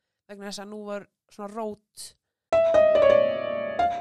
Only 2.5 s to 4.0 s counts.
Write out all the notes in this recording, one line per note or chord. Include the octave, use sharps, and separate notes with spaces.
E5
D#5
D5
C#5
D5
F5